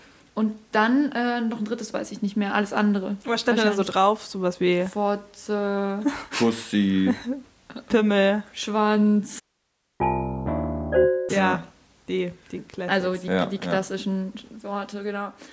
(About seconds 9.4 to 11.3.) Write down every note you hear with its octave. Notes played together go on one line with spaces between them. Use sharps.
C2 F4 G#5 A5
D#2 D4 E4
F#4 C5 D5